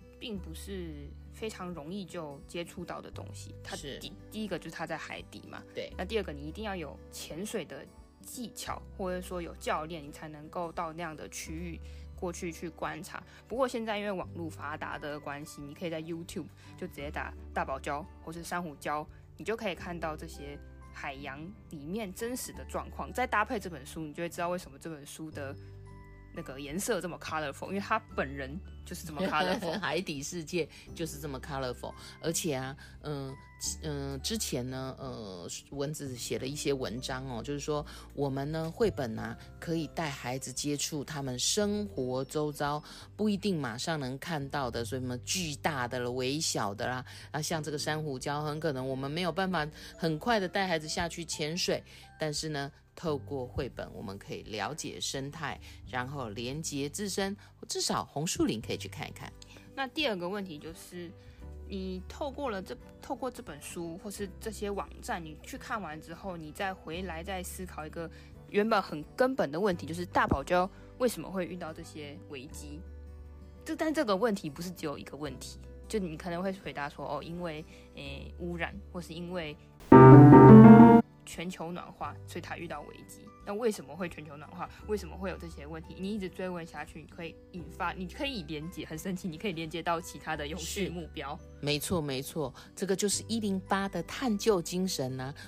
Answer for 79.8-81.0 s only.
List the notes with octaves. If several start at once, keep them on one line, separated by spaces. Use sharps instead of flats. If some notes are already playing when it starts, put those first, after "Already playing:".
C3
D3
C3
A3
A#3
A#3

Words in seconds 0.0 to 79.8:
并不是非常容易就接触到的东西，它是第第一个就是它在海底嘛，对。那第二个你一定要有潜水的技巧，或者说有教练，你才能够到那样的区域过去去观察。不过现在因为网络发达的关系，你可以在 YouTube 就直接打大堡礁或是珊瑚礁，你就可以看到这些海洋里面真实的状况。再搭配这本书，你就会知道为什么这本书的。那个颜色这么 colorful，因为他本人就是这么 colorful，海底世界就是这么 colorful。而且啊，嗯、呃、嗯、呃，之前呢，呃，蚊子写了一些文章哦，就是说我们呢，绘本啊，可以带孩子接触他们生活周遭不一定马上能看到的，所以什么巨大的了、微小的啦，啊，像这个珊瑚礁，很可能我们没有办法很快的带孩子下去潜水，但是呢。透过绘本，我们可以了解生态，然后连接自身。至少红树林可以去看一看。那第二个问题就是，你透过了这透过这本书或是这些网站，你去看完之后，你再回来再思考一个原本很根本的问题，就是大堡礁为什么会遇到这些危机？这但这个问题不是只有一个问题，就你可能会回答说，哦，因为诶污染，或是因为。